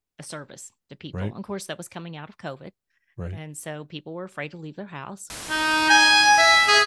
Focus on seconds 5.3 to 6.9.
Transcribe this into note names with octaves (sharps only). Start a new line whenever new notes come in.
D#4
G#5
E5
G#4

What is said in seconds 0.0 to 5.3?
a service to people. Right. Of course, that was coming out of COVID. Right. And so people were afraid to leave their house.